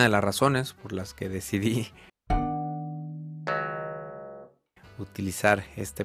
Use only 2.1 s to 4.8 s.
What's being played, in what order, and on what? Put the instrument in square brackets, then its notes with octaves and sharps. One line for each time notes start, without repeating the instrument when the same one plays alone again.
[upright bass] D#3 B3 [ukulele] D4 F#5
[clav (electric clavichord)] C#2 F#3